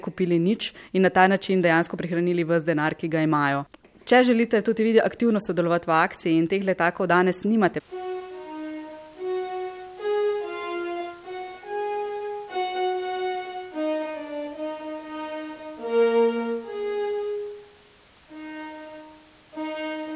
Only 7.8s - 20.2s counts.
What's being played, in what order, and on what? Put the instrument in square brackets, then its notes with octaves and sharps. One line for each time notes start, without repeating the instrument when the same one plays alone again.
[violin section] F#4
D#4
F#4
G#4
F4 F5
F#4 F#5
G#4 G#5
F#4 F#5
F#4 F#5
D#4 D#5
D4 D5
D#4 D#5
D#4 D#5
A#3 A#4
G#4
D#4
D#4